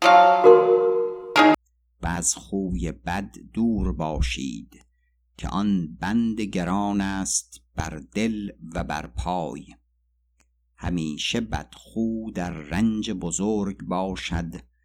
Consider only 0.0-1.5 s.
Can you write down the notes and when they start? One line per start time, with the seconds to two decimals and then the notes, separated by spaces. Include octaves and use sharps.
0.02 F3 F#3 F5
0.44 F#4 A#4 C6
1.36 D#4 G#4 A#4 A#5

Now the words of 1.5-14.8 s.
و از خوی بد دور باشید که آن بند گران است بر دل و بر پای. همیشه بدخو در رنج بزرگ باشد